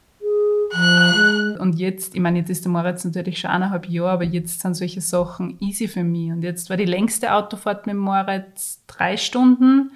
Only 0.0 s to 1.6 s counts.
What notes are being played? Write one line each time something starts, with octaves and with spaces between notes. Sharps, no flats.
G#4
F3 F#6
G#3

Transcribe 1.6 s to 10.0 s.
Und jetzt, ich meine, jetzt ist der Moritz natürlich schon eineinhalb Jahre, aber jetzt sind solche Sachen easy für mich. Und jetzt war die längste Autofahrt mit dem Moritz drei Stunden.